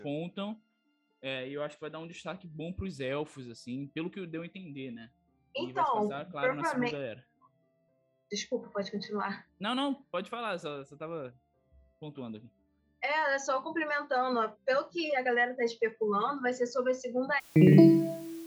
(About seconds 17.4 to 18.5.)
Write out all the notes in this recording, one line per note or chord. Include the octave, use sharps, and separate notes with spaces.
D#3
F#3
D3
G3
E4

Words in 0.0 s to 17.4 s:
contam. É, e eu acho que vai dar um destaque bom pros elfos, assim, pelo que deu a entender, né? E Então, passar, claro, na. Segunda Era. Desculpa, pode continuar. Não, não, pode falar, só, só tava pontuando aqui. É, só complementando, ó, pelo que a galera está especulando, vai ser sobre a Segunda